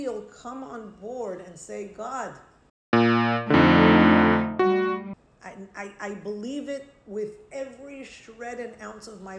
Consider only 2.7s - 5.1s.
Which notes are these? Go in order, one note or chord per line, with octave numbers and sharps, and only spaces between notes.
A#2
F2 D3 F3 A3 D#4
G3 F#4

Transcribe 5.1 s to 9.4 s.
I, I, I believe it with every shred and ounce of my